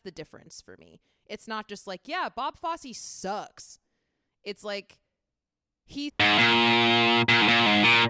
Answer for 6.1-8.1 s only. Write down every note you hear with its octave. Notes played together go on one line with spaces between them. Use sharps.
G#2
A#2
A#2
G#2
A#2
G#2
A#2